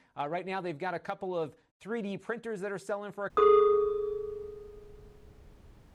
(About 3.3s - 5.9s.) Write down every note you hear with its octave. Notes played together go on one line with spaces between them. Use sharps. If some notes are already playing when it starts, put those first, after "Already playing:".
G#4 A4 D#6